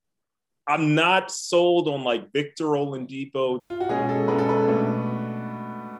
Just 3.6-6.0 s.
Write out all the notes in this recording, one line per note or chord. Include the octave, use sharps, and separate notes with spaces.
F4
F#4
B2 G#3 C#4 G#4
A4
B2 G#3 C#4 B4
A4
B4
B2 A3 D4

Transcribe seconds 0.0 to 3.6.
I'm not sold on like Victor Oladipo,